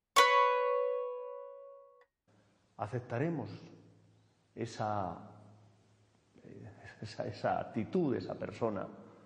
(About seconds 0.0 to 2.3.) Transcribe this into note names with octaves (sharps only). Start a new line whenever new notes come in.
B4 C#5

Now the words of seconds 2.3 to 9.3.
aceptaremos esa, esa, esa actitud de esa persona